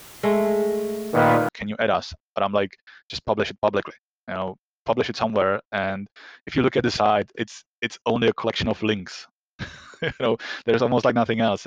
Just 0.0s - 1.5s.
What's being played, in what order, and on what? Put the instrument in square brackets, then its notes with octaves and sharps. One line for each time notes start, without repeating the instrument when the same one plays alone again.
[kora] G#3 A3
[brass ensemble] A#2 D#3 [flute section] A#4 B4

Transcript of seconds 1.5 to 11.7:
Can you add us? But I'm like, just publish it publicly. You know, publish it somewhere. And if you look at the site, it's it's only a collection of links. you know, there's almost like nothing else.